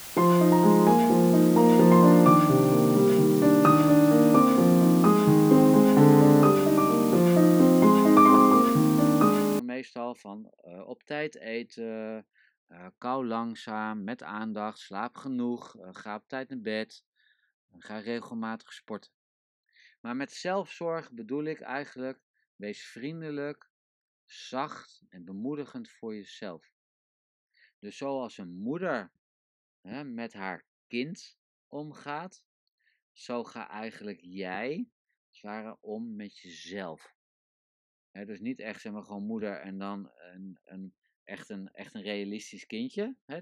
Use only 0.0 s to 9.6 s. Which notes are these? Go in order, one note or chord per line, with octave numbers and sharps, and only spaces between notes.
F3 C6
D#4
A#5
G#3
A#3 G#5
F3
D#4
A#3 A#5
F3
C6
D4
D#3 D6
C3
A#3
G3
D#3
D4
D#3 D#6
D4
A#3
C4 D6
F3
D#4
G#3 D#6
D#3
C4
G#3
D3
D4
G3 D#6
D#4
D6
A#3
F3
D#4
C4
G#3 C6
D#4
D6
C4 C6
D6
A#3 D6
D#3
D4
G#3 D#6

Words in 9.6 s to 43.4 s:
we meestal van uh, op tijd eten, uh, kou langzaam, met aandacht, slaap genoeg, uh, ga op tijd naar bed, ga regelmatig sporten. Maar met zelfzorg bedoel ik eigenlijk, wees vriendelijk, zacht en bemoedigend voor jezelf. Dus zoals een moeder met haar kind omgaat, zo ga eigenlijk jij, als om met jezelf. dus niet echt zeg maar gewoon moeder en dan een, een echt een, echt een realistisch kindje. Hè,